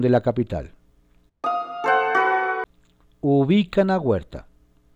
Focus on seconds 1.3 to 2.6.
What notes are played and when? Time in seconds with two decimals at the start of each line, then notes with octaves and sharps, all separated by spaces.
1.44 F5 D#6
1.84 A4 C5 F#5
2.15 F#4 B4